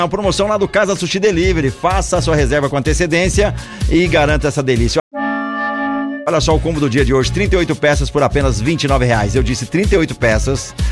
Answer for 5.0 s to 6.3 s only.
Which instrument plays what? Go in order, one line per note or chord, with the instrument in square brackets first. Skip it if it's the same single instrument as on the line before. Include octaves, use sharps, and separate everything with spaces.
[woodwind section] A3 C#4 D5